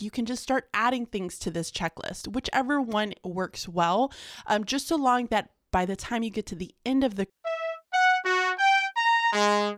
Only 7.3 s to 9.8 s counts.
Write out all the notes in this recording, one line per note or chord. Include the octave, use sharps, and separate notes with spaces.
E5
F#5
F#4
G5
A#5
G#3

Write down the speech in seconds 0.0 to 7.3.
you can just start adding things to this checklist, whichever one works well, um, just so long that by the time you get to the end of the